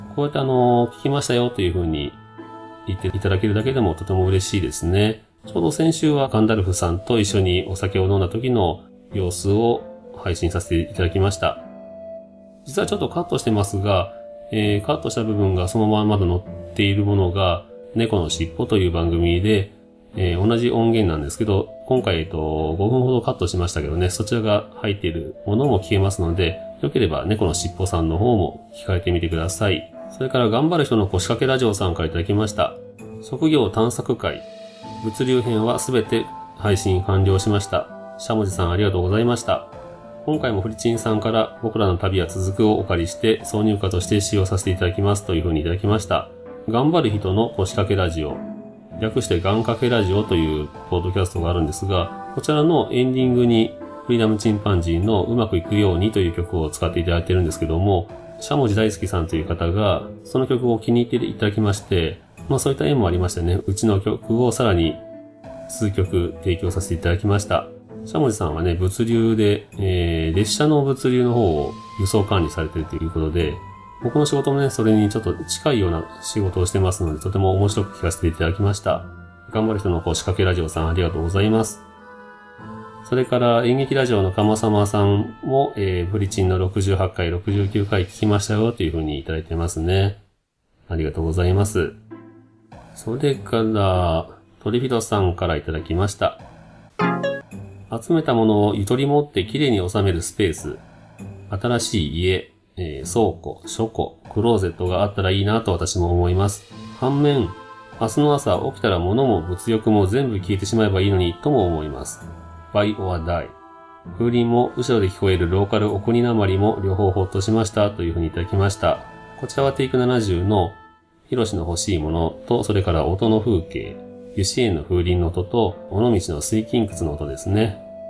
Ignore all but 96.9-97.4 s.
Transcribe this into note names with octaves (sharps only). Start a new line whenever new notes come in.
C3 F3 A#3 C#4 F4 G#4
C#5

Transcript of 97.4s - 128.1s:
集めたものをゆとり持ってきれいに収めるスペース。新しい家、えー、倉庫、書庫、クローゼットがあったらいいなと私も思います。反面、明日の朝起きたら物も物欲も全部消えてしまえばいいのにとも思います。buy or die。風鈴も後ろで聞こえるローカルお国なまりも両方ほっとしましたというふうにいただきました。こちらはテイク70の ヒロシの欲しいものと、それから音の風景、油脂園の風鈴の音と、尾道の水金窟の音ですね。